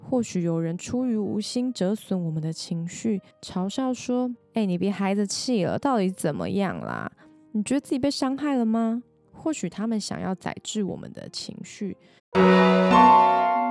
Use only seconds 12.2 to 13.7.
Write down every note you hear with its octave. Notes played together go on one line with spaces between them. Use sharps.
F#2 F#3 B4
B3 F5 A5 C6 C#6